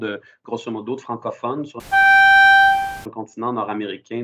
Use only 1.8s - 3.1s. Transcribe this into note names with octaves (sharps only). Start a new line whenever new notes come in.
G5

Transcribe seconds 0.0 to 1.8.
de, grosso modo, de francophones sur